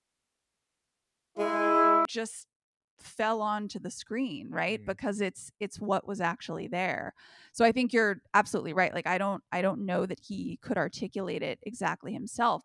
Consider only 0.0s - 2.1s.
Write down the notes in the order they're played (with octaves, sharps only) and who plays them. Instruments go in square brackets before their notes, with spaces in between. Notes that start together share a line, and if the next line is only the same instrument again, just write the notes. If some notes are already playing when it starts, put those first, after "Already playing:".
[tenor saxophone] G#3 [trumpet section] E4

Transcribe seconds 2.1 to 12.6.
just fell onto the screen right? Mm-hmm. because it's it's what was actually there. So i think you're absolutely right like i don't i don't know that he could articulate it exactly himself